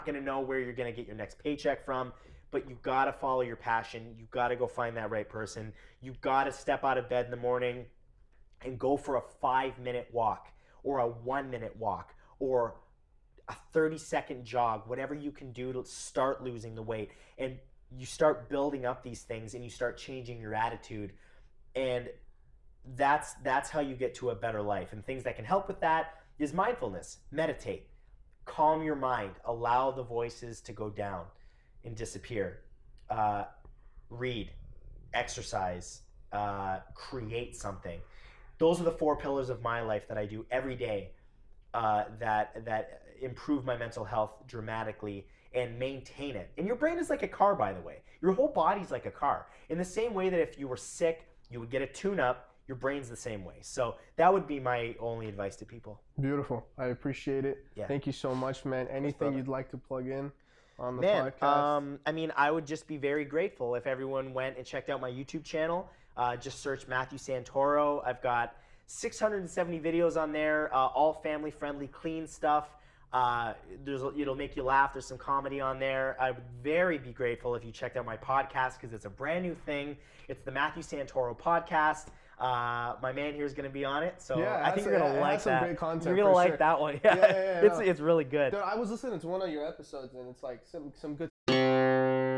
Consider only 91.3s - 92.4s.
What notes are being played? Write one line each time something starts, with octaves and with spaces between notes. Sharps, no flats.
C3 C#6